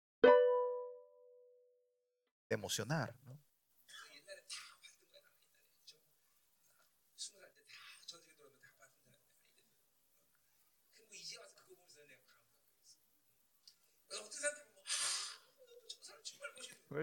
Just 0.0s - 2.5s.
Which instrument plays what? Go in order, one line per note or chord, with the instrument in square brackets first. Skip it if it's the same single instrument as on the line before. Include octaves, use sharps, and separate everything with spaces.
[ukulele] B4 D5 B5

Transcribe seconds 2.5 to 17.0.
emocionar. Por